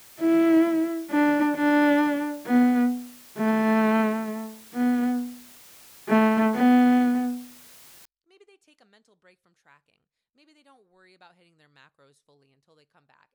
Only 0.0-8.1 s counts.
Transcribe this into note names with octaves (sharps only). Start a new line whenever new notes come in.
E4
D4
D4
B3
A3
B3
A3
B3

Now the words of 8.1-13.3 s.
Maybe they take a mental break from tracking. Maybe they don't worry about hitting their macros fully until they come back.